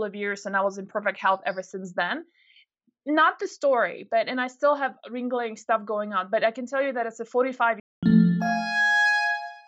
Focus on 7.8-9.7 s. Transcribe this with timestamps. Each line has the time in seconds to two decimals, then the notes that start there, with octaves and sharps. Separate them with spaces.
8.03 F3 A3
8.42 F5 G#5